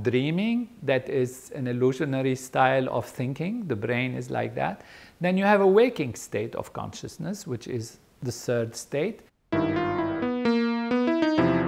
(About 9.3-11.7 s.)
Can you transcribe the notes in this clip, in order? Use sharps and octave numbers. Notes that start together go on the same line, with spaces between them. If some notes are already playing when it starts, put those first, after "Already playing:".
G#1 G2 D#3 E4
F4
E4
B3
A#3
B3
E4
D#4
E2 C3 F3 E4